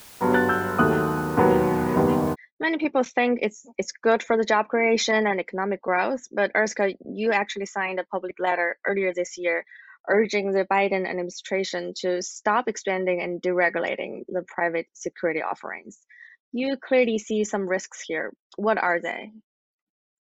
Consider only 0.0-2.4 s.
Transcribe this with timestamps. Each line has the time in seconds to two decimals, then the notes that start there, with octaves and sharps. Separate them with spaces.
0.21 G1 G2 F#3 B3
0.34 F#6 A6
0.49 E6 G6
0.78 D#2 D#3 F#3 A3 D#6 F#6
1.37 E1 D#2 D#3 F#3 B3
1.96 F#1 E2 D#3 G3 B3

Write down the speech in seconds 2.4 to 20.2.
Many people think it's it's good for the job creation and economic growth, but Urska, you actually signed a public letter earlier this year urging the Biden administration to stop expanding and deregulating the private security offerings. You clearly see some risks here. What are they?